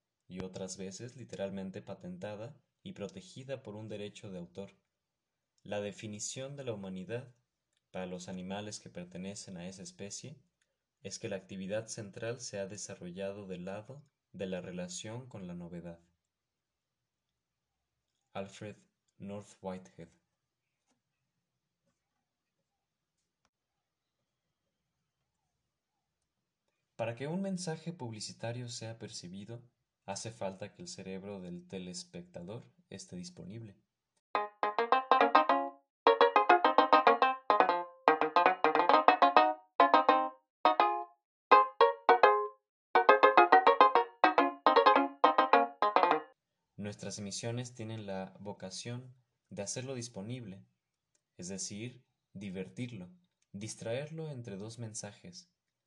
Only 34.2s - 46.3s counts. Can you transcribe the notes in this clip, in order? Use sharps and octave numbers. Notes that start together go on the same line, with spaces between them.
G#3
G#3
A#3
C4
C4
A#3 C#4
C4 D#4
C#4 F4
A#4 C#5
A#4 C#5
G#4 C5
F4 G#4
C4 D#4
C4 D#4
C4 D#4
A#3 C#4
C4
G#3
F#3
F3
D#3
D#3
F3
F#3
D#3
D#3
F3
C#4
C4 D#4
D#4 F#4
C#4 F4
D#4 F#4
C#4 F4
C4 D#4
C4 D#4
D#4 F#4
F4 G#4
G#4 C5
A#4 C#5
F#4 A#4
G#4 C5
F#4 A#4
G#4 C5
G#4 C5
F4 G#4
F#4 A#4
A#4 C#5
G#4 C5
F#4 A#4
D#4 F#4
C#4 F4
C4 D#4
A#4 C#5
G#4 C5
C#4 F4
C4 D#4
C4 D#4
A#3 C#4
G#3
F#3
F3
D#3